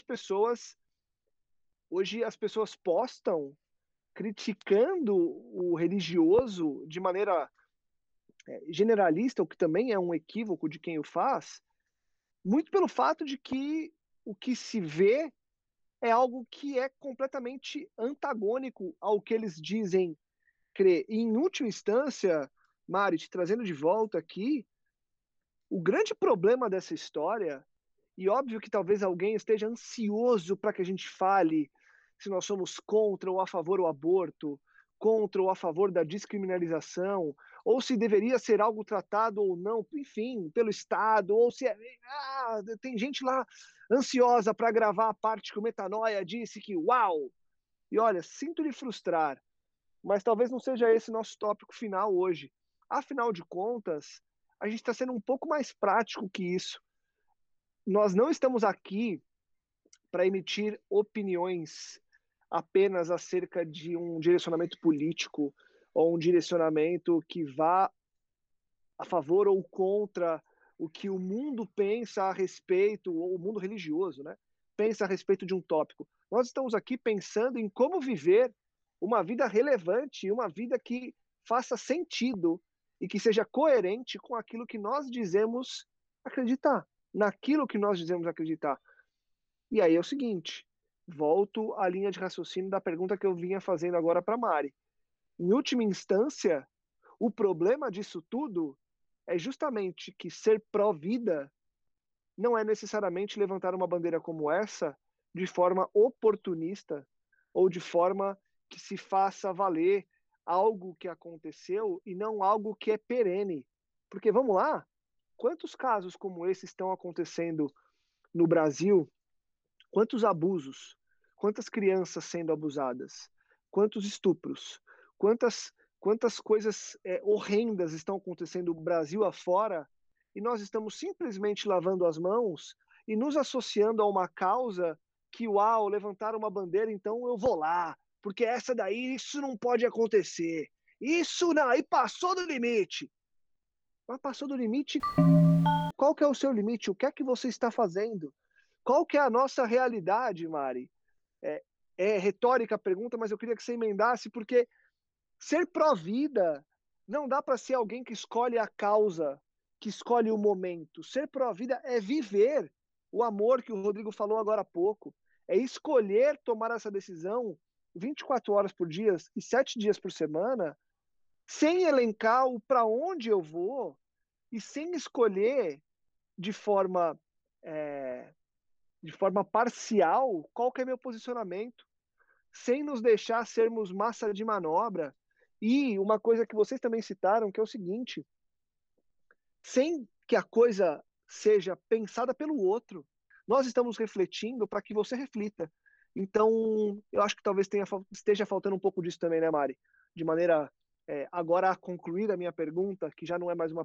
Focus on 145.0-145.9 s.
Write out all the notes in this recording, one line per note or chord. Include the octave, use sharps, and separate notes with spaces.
D6
E3
A5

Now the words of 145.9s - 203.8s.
qual que é o seu limite? O que é que você está fazendo? Qual que é a nossa realidade, Mari? É, é retórica a pergunta, mas eu queria que você emendasse, porque ser pró-vida não dá para ser alguém que escolhe a causa que escolhe o momento. Ser pró-vida é viver o amor que o Rodrigo falou agora há pouco. É escolher tomar essa decisão 24 horas por dia e 7 dias por semana, sem elencar o para onde eu vou e sem escolher de forma é, de forma parcial qual que é meu posicionamento, sem nos deixar sermos massa de manobra. E uma coisa que vocês também citaram, que é o seguinte: sem que a coisa seja pensada pelo outro. Nós estamos refletindo para que você reflita. Então, eu acho que talvez tenha, esteja faltando um pouco disso também, né, Mari? De maneira. É, agora, a concluir a minha pergunta, que já não é mais uma